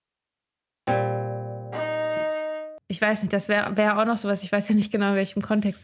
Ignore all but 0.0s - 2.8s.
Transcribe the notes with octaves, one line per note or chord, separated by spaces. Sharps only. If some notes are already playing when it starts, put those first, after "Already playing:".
A#2 G3 C4
D#4